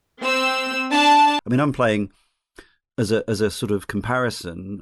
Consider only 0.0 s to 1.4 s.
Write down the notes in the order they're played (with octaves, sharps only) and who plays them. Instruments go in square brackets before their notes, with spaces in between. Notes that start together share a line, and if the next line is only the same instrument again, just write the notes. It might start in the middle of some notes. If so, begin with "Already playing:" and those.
[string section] C4 E6
D4 A5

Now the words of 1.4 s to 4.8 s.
I mean, I'm playing as a as a sort of comparison.